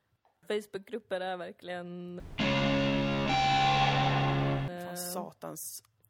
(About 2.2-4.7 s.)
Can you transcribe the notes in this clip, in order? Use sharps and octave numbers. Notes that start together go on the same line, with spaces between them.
C#3 G#3
C#2 G5